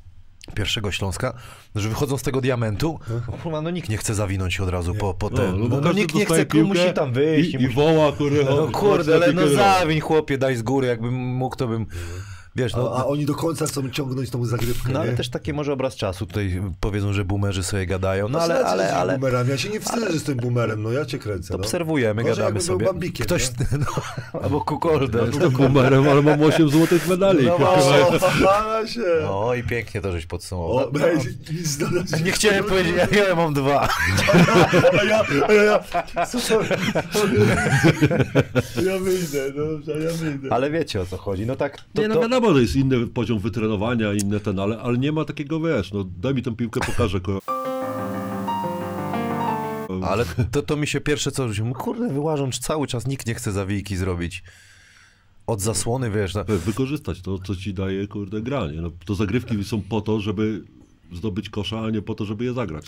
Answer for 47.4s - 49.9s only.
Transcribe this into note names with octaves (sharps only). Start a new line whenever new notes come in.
C4 D6
C4
A1
G2
A1
G2
G2 A#5
F3
G2
D3
A#3
D3
A#5
A3 A5
A3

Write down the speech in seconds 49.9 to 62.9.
Ale to, to mi się pierwsze co rzuciło. Kurde, wyłażą, czy cały czas nikt nie chce zawijki zrobić. Od zasłony, wiesz, na... Wykorzystać to, co ci daje, kurde, granie. No, to zagrywki są po to, żeby zdobyć kosza, a nie po to, żeby je zagrać.